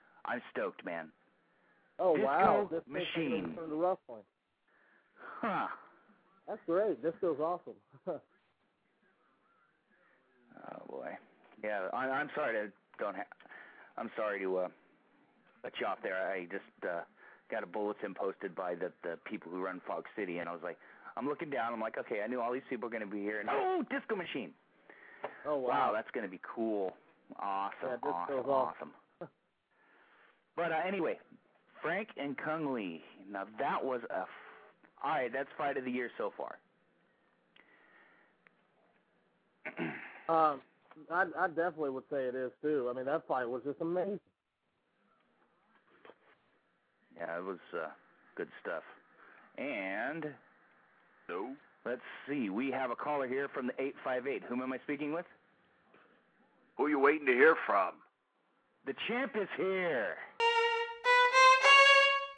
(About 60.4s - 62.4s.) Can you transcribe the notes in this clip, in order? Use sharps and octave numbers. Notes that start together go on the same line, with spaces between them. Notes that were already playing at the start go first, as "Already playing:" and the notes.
Already playing: A#4
B4
C5
C#5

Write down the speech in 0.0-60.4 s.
I'm stoked, man. oh Disco wow, this me Machine. wrestling. Huh. That's great. This feels awesome. Oh boy. Yeah, I, I'm sorry to don't. Ha- I'm sorry to uh, let you off there. I just uh, got a bulletin posted by the the people who run Fog City, and I was like, I'm looking down. I'm like, okay, I knew all these people were going to be here, and oh, Disco Machine. oh Wow, wow. that's going to be cool. Awesome, Yeah, Disco's awesome, awesome. awesome. but uh, anyway, Frank and Cung Le. Now that was a. F- all right, that's fight of the year so far. um, I, I definitely would say it is too. I mean, that fight was just amazing. Yeah, it was uh, good stuff. And No. let's see, we have a caller here from the 858. Whom am I speaking with? Who are you waiting to hear from? The champ is here.